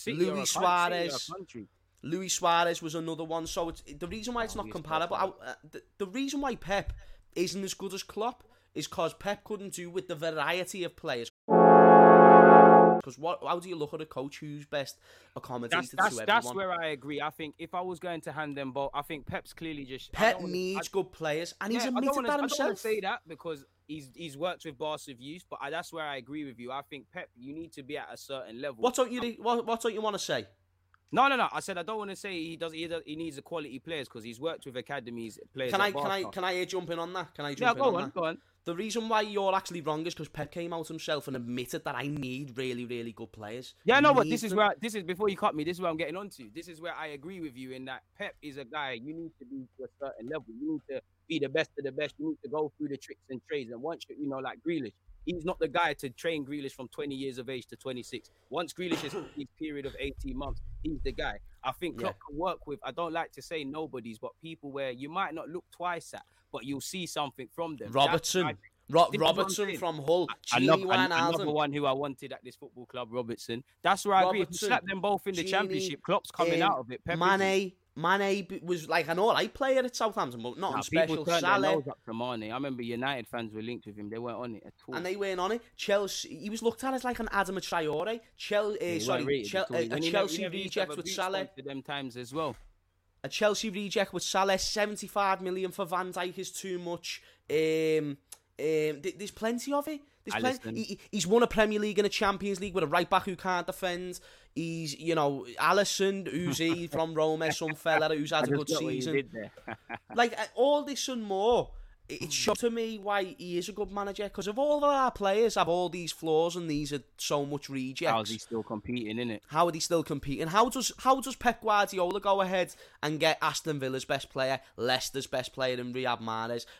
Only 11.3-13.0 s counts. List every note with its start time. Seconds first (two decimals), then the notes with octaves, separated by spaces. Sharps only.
11.50 F3 A3 C#4 F#4 G#4